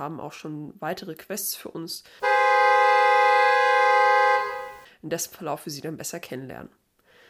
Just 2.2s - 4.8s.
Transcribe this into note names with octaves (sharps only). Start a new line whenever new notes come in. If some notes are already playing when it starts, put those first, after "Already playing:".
G#4 B4 C5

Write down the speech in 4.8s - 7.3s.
in dessen Verlauf wir sie dann besser kennenlernen.